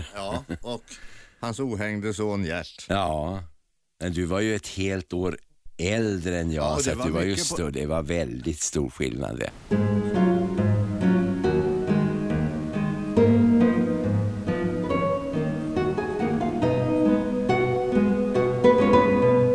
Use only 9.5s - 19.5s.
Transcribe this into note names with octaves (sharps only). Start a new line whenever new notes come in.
G#2 G#3 G#4
F#3 C#4 F4
G#2
F#3 C#4 F4
D#2 F#4
D#3 G#3
D#2
D#3 G#3
G#2 A#3 A#4
F3 B3 D#4
G#2
F3 B3 D#4
B4
D#2 C#4 C#5
D#3 A#3 D#4
D#2 F#4 F#5
G#4 G#5
D#3 A#3 D#4 F#4 F#5
F4 F5
B2 D#4 D#5
G#3 B3
B2 F#4 F#5
G#3 B3
B2 F#4 F#5
B3 B4
G#3 C#4 F4 C#5
B3 B4
B2